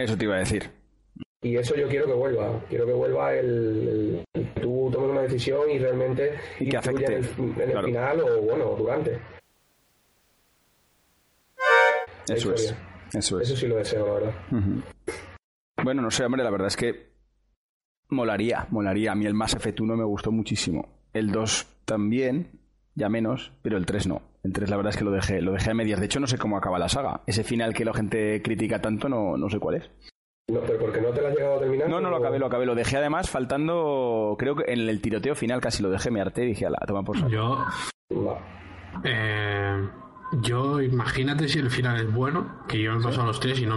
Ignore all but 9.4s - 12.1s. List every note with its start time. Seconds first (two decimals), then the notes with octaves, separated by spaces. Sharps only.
11.59 C5
11.63 F#5
11.66 D5
11.69 A#4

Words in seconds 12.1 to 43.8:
Eso es. Eso es. Eso sí lo deseo, la verdad. Bueno, no sé, hombre, la verdad es que molaría, molaría. A mí el Mass Effect 1 me gustó muchísimo. El 2 también, ya menos, pero el 3 no. El 3 la verdad es que lo dejé, lo dejé a medias. De hecho, no sé cómo acaba la saga. Ese final que la gente critica tanto, no, no sé cuál es. No, pero porque no te lo has llegado a terminar. No, no lo acabé, lo acabé. Lo dejé además faltando, creo que en el tiroteo final casi lo dejé, me harté y dije, la toma por favor. Yo... Eh, Yo, imagínate si el final es bueno, que yo he pasado los tres y no